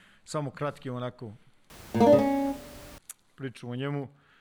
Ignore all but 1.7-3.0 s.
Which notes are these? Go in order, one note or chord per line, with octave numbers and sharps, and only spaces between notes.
A#2
A#3
D4
C#3
C#4